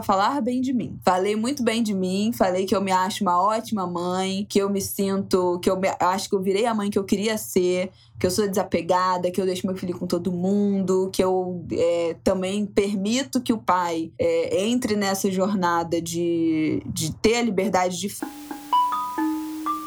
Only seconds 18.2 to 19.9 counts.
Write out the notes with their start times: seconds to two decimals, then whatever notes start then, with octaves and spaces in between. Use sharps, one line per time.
18.22 D4
18.51 D4
18.73 B5
18.92 D#6
19.18 D#4
19.66 D6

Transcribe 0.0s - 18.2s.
falar bem de mim. Falei muito bem de mim, falei que eu me acho uma ótima mãe, que eu me sinto, que eu me, acho que eu virei a mãe que eu queria ser, que eu sou desapegada, que eu deixo meu filho com todo mundo, que eu é, também permito que o pai é, entre nessa jornada de, de ter a liberdade de